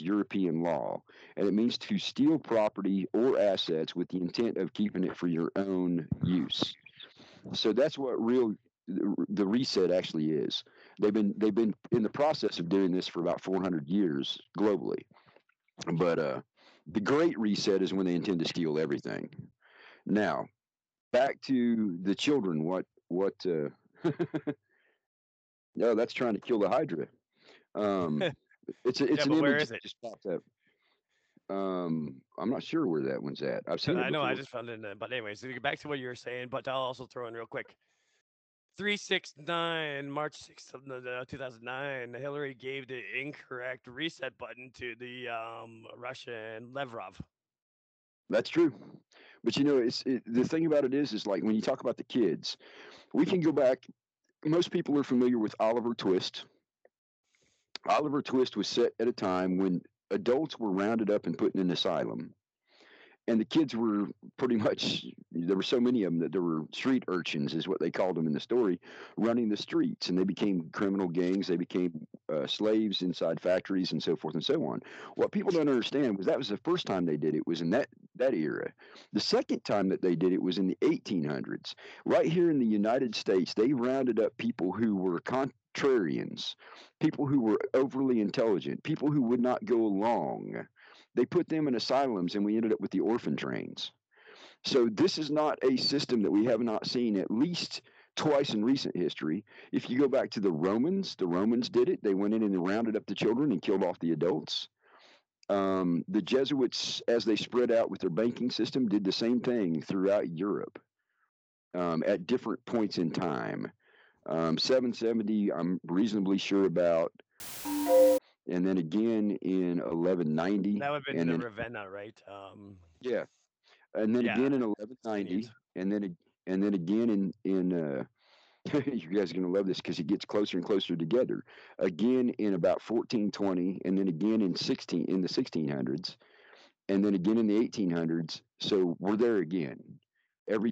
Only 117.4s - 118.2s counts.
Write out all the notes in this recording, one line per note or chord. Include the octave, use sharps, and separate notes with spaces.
D4 A#5
F4 C5 F5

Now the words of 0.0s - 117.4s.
European law, and it means to steal property or assets with the intent of keeping it for your own use. So that's what real the reset actually is. They've been they've been in the process of doing this for about 400 years globally, but uh, the great reset is when they intend to steal everything. Now, back to the children. What what? Uh, no, that's trying to kill the Hydra. Um, it's a, it's Yeah, an image is it? just popped up. Um, I'm not sure where that one's at. I've seen it. I know, I just found it. In, the- but anyways, to get back to what you were saying, but I'll also throw in real quick. 369, March 6th of the, the 2009, Hillary gave the incorrect reset button to the um, Russian Lavrov. That's true, but you know, it's it, the thing about it is, is like when you talk about the kids, we can go back. Most people are familiar with Oliver Twist. Oliver Twist was set at a time when adults were rounded up and put in an asylum, and the kids were pretty much there were so many of them that there were street urchins, is what they called them in the story, running the streets, and they became criminal gangs. They became uh, slaves inside factories and so forth and so on. What people don't understand was that was the first time they did it was in that that era. The second time that they did it was in the 1800s. Right here in the United States, they rounded up people who were contrarians, people who were overly intelligent, people who would not go along. They put them in asylums, and we ended up with the orphan trains. So this is not a system that we have not seen at least twice in recent history. If you go back to the Romans, the Romans did it. They went in and rounded up the children and killed off the adults. Um, the Jesuits, as they spread out with their banking system, did the same thing throughout Europe um, at different points in time. Um, 770, I'm reasonably sure about.